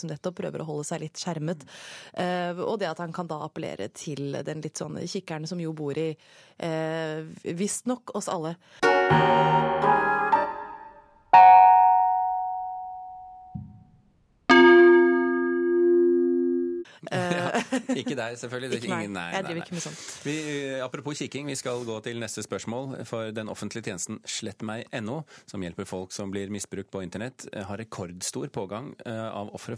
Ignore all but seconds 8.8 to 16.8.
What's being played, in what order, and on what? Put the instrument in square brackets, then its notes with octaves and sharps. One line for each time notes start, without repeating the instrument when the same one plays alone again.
[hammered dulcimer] C#4 [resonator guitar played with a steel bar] F#4 A#4
[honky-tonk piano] D#2 [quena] A#5
[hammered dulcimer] G3 G#3 D#4 [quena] G#4
[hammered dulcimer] D#4 [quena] D5 [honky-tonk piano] A5
[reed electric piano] F#5 G#5 A#5
[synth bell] C4 F4